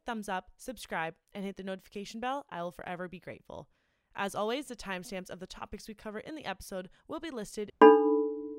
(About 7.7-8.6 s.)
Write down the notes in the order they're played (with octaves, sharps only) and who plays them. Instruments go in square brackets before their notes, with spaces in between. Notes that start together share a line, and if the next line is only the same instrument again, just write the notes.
[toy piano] D4 D#4 A4 B5